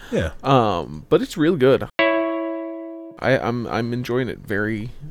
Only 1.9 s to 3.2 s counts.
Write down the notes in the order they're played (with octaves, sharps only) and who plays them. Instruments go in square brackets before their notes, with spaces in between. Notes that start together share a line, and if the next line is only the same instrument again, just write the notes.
[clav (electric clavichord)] E4 C#5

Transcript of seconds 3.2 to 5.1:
I, I'm I'm enjoying it very